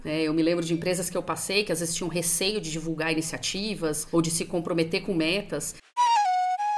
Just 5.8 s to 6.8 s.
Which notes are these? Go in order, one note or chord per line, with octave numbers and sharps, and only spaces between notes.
B5
A#5
G#5
F#5
G#5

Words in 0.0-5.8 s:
Né? Eu me lembro de empresas que eu passei que às vezes tinham receio de divulgar iniciativas ou de se comprometer com metas.